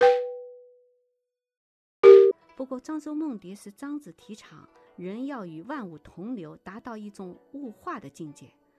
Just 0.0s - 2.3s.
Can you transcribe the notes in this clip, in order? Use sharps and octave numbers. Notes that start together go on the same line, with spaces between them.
B4 G5
G4 A#4